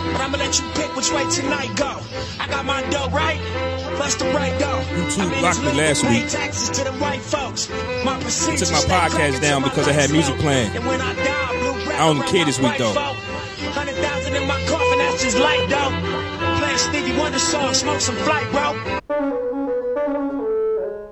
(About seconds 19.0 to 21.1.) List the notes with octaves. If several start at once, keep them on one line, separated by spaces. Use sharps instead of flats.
D4
C#4
B3
B3
C#4
B3
B3
D4
C#4
D4
C#4
C#4
A3
F#3
G#3